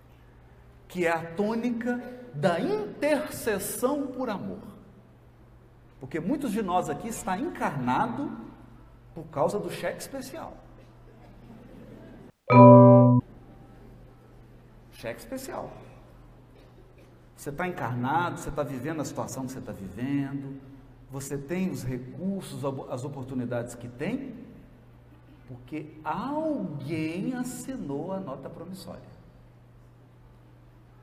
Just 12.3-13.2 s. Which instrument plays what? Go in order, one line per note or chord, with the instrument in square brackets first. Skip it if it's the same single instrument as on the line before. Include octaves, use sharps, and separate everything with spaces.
[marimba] B2 B3 [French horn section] G4 C5 D5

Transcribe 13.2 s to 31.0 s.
Cheque especial. Você está encarnado, você está vivendo a situação que você está vivendo, você tem os recursos, as oportunidades que tem, porque alguém assinou a nota promissória.